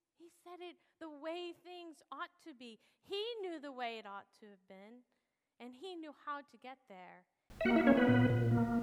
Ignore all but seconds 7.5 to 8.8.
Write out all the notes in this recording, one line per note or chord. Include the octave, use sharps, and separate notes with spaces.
E5
A#3 F#4 F#5
E4 E5
C#4 C#5
B3 B4
A#2
A#2
A#3